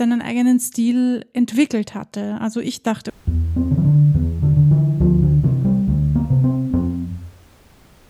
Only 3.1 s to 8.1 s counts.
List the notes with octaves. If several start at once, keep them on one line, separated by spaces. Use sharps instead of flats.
E2
C4
D3
E3
D3
E2 E3
D3
D3
E3
D2 F3
D3
C3 E3
G3
D2
A#3
C3
C4
F2 C4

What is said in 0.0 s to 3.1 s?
einen eigenen Stil entwickelt hatte. Also ich dachte,